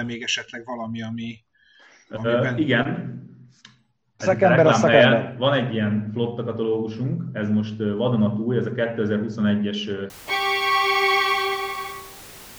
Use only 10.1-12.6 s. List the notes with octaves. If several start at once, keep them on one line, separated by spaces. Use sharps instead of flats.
G4 C#6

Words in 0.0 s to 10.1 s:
még esetleg valami, ami... Amiben... Uh, igen. Szakember a szakember. Van egy ilyen flotta katalógusunk, ez most vadonatúj, ez a 2021-es